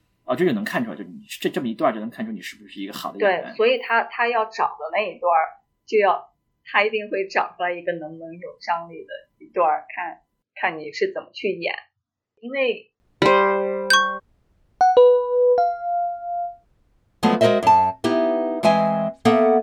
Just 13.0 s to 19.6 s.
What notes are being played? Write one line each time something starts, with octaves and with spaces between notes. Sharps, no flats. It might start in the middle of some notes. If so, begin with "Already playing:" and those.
G3 C5
C#6 G6
F#5
B4
F5
F3 F#3 G#3 A3 B3
G#3 F#4 A#4 C5 D#5 E5
F#2 A5
B3 D#4 E4 G4
E3 G#3 C4 E5 G#5
A#3 B3 A4 E5 F#5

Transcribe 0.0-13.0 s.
哦，这就能看出来，就你这这么一段就能看出你是不是一个好的演员。对，所以他他要找的那一段，就要他一定会找出来一个能不能有张力的一段，看看你是怎么去演，因为。